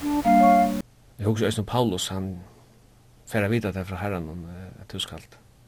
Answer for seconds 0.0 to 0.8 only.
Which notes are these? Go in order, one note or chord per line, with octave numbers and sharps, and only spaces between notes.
D4
G3 A#3 D4 F5
C#5 C#6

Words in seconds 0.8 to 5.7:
Jeg husker Øystein Paulus, han færre vita det fra herren om at du skal